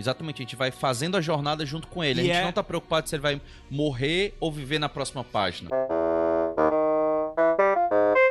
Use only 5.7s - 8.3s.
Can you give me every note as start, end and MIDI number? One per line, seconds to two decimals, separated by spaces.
5.71 5.83 48
5.89 6.50 40
6.57 6.68 39
6.71 7.28 51
7.37 7.51 52
7.59 7.72 55
7.76 7.86 65
7.91 8.11 44
8.15 8.27 72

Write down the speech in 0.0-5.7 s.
Exatamente, a gente vai fazendo a jornada junto com ele. E a gente é- não tá preocupado se ele vai morrer ou viver na próxima página.